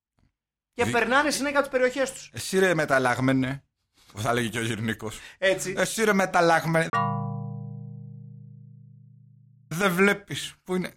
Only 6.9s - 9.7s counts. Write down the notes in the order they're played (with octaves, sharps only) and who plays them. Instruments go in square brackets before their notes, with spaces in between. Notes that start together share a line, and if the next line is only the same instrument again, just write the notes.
[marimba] A#2 D3 G3 F5 B5 C#6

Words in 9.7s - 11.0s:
Δεν βλέπεις. Πού είναι.